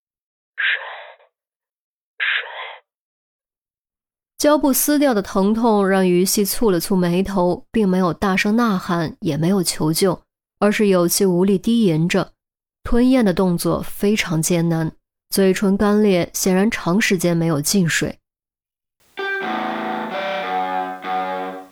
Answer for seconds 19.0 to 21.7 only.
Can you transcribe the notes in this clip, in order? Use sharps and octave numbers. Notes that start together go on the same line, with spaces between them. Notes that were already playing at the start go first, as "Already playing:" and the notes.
G4
E2 A2
F#3 D5
F#2
F#2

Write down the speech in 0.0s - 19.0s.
水，水。胶布撕掉的疼痛让于西蹙了蹙眉头，并没有大声呐喊，也没有求救，而是有气无力低吟着。吞咽的动作非常艰难，嘴唇干裂，显然长时间没有进水。